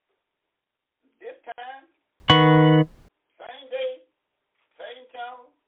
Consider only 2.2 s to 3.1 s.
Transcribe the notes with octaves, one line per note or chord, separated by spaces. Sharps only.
D#3 B4 F#5 C#6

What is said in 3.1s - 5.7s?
same day, same town,